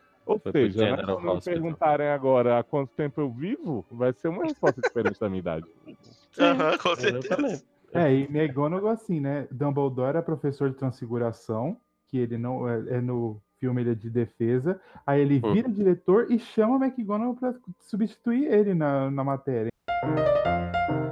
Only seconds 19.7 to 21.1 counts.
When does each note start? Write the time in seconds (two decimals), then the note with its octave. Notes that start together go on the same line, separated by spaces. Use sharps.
19.88 F5
20.03 C3 D#3
20.17 D#5
20.26 D5
20.35 D#5
20.45 F2 F5
20.74 F5
20.88 C3 D#3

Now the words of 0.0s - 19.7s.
Ou Foi seja, né, se me Hospital. perguntarem agora há quanto tempo eu vivo, vai ser uma resposta diferente da minha idade. Aham, com certeza. Exatamente. É, e McGonagall, assim, né? Dumbledore é professor de transfiguração, que ele não é, é no filme ele é de defesa. Aí ele Hum. vira diretor e chama McGonagall pra substituir ele na, na matéria.